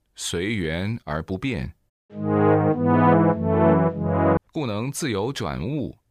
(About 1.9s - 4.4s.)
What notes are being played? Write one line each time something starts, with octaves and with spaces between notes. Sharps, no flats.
G#2 D#3 G#3
G#2 E3 B3
F#2 E3 A3
F#2 C#3 E3 G#3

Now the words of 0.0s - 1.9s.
随缘而不变，